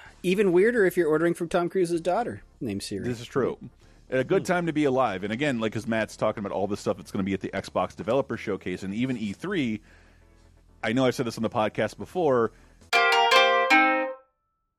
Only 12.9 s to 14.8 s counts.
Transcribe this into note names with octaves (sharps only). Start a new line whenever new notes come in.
A#3 G4 C5
A#4
A#3 G4 C5
C4 D#4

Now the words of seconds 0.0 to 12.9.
Even weirder if you're ordering from Tom Cruise's daughter named Siri. This is true. A good time to be alive. And again, like as Matt's talking about all the stuff that's going to be at the Xbox Developer Showcase and even E3. I know I've said this on the podcast before.